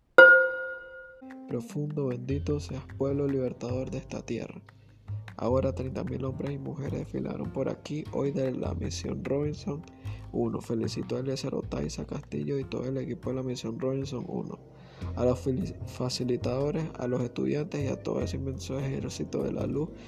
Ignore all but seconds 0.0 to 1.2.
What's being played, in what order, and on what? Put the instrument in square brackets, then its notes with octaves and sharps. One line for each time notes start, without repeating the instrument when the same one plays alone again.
[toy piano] C5